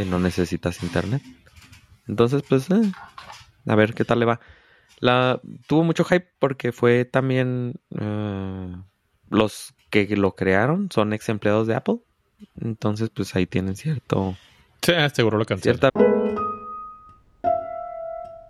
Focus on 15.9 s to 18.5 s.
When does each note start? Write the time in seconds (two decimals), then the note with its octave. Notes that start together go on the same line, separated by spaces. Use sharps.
15.95 G#3 A3 B3 G#4 A#4 B4
16.36 D#6
17.44 E5 F5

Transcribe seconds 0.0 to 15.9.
no necesitas internet. Entonces, pues, eh, a ver qué tal le va. La, tuvo mucho hype porque fue también eh, los que lo crearon son ex empleados de Apple. Entonces, pues ahí tienen cierto. Sí, seguro lo Cierta